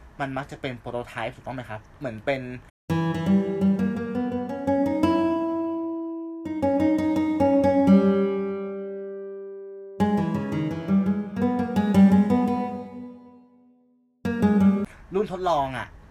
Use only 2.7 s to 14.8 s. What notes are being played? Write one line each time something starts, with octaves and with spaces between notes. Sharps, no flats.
E3
E3
G3
G3
A#3
A#3
B3
B3
C#4
C#4
D#4
E4
D#4
C#4
D#4
D#4
D#4
C#4
C#4
G3
G#3
E3
C#3
D#3
E3
G3
G#3
A#3
B3
A#3
G#3
G3
G#3
B3
B3
A#3
G#3
G3